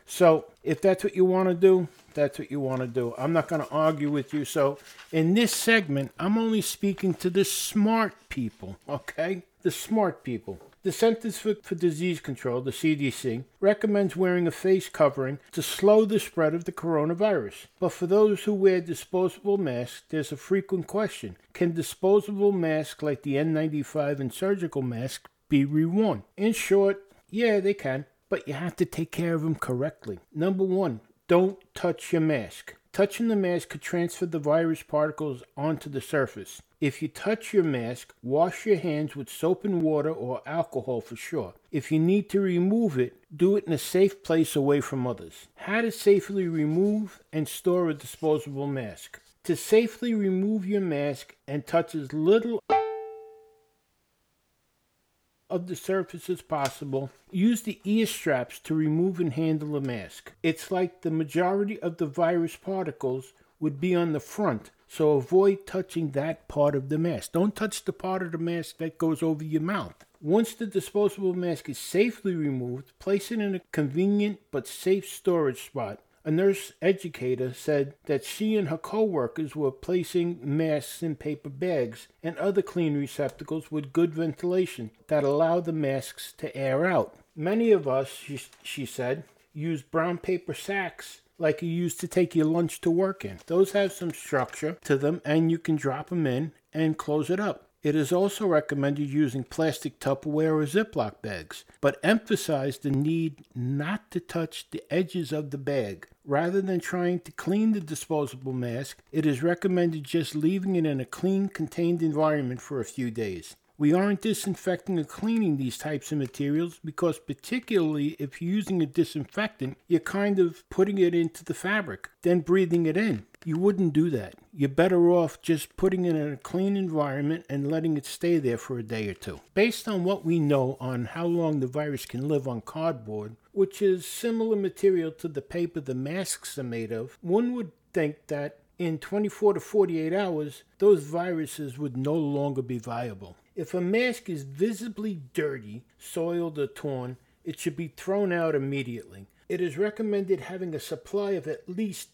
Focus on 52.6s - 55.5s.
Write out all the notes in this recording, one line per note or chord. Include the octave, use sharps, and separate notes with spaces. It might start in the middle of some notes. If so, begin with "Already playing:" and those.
A4 G5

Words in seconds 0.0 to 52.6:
So, if that's what you want to do, that's what you want to do. I'm not going to argue with you. So, in this segment, I'm only speaking to the smart people, okay? The smart people. The Centers for, for, Disease Control, the CDC, recommends wearing a face covering to slow the spread of the coronavirus. But for those who wear disposable masks, there's a frequent question Can disposable masks like the N95 and surgical masks be reworn? In short, yeah, they can, but you have to take care of them correctly. Number one, don't touch your mask. Touching the mask could transfer the virus particles onto the surface. If you touch your mask, wash your hands with soap and water or alcohol for sure. If you need to remove it, do it in a safe place away from others. How to safely remove and store a disposable mask. To safely remove your mask and touch as little